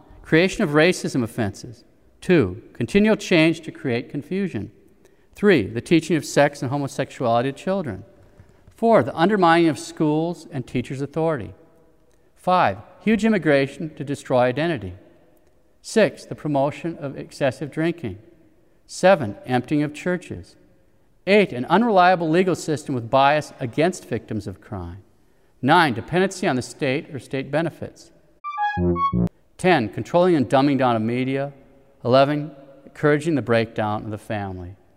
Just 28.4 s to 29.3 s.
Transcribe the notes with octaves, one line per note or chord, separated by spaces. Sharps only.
D6
G#5
F2
C#6
A#1